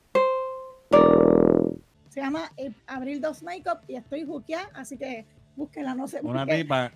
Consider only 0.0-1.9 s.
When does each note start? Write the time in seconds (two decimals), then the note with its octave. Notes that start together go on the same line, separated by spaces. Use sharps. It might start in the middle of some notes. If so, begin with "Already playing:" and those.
0.15 C5
0.92 E1 A#4 D5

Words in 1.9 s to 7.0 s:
Se llama eh, Abril 2 Makeup y estoy juqueada, así que búsquenla, no sé. Una tipa.